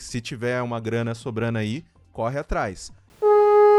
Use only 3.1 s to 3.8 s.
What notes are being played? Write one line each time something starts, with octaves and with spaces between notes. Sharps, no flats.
G#4